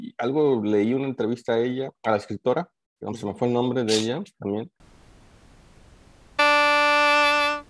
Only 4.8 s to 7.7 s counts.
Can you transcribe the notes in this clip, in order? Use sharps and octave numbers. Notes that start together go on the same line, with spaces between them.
D4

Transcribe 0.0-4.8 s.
algo leí una entrevista a ella, a la escritora, se me fue el nombre de ella también,